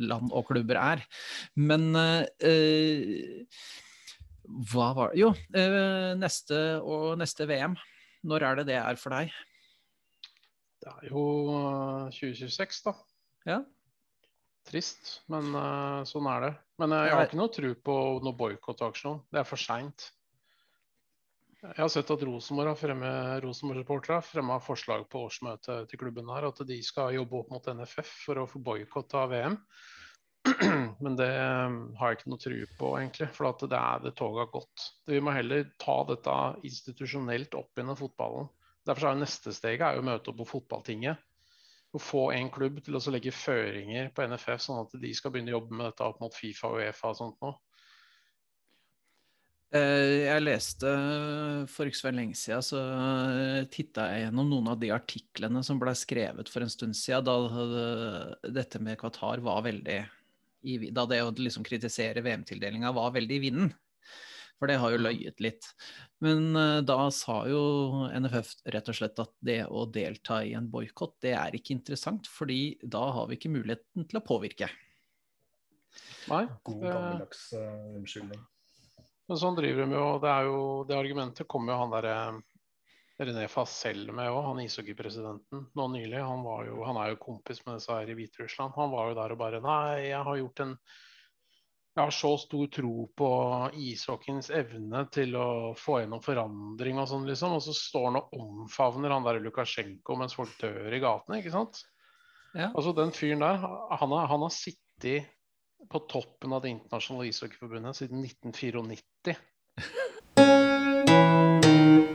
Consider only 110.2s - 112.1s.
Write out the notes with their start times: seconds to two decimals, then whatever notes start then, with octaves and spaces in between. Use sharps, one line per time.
110.37 C#4
111.07 E3
111.63 D#3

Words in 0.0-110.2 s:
land og klubber er. Men uh, hva var det Jo, neste, og neste VM. Når er det det er for deg? Det er jo 2026, da. Ja. Trist, men uh, sånn er det. Men uh, jeg har ikke noe tro på noe boikottaksjon. Det er for seint. Jeg har sett at Rosenborg har fremme, har fremma forslag på årsmøtet til klubben her, at de skal jobbe opp mot NFF for å få boikott av VM. Men det um, har jeg ikke noe tro på, egentlig. For at det er det toget har gått. Vi må heller ta dette institusjonelt opp gjennom fotballen. Derfor er neste steget er å møte opp på fotballtinget. Og få en klubb til å legge føringer på NFF, sånn at de skal begynne å jobbe med dette opp mot Fifa og Uefa og sånt nå. Eh, jeg leste for ikke så lenge siden, så eh, titta jeg gjennom noen av de artiklene som ble skrevet for en stund siden, da dette med Qatar var veldig Da det å liksom kritisere VM-tildelinga var veldig i vinden. For det har jo løyet litt. Men eh, da sa jo NFF rett og slett at det å delta i en boikott, det er ikke interessant, fordi da har vi ikke muligheten til å påvirke. Nei. God gammeldags uh, unnskyldning. Men sånn driver de jo. Det er jo det argumentet kommer jo han derre René Fass selv med òg, han ishockeypresidenten nå nylig. Han, jo, han, er jo kompis med disse her i Hviterussland. Han var jo der og bare Nei, jeg har gjort en Jeg har så stor tro på ishockeyens evne til å få gjennom forandring og sånn, liksom. Og så står han og omfavner han der Lukasjenko mens folk dør i gatene, ikke sant? Ja. Altså den fyren der, han har, han har sittet på toppen av Det internasjonale ishockeyforbundet siden 1994.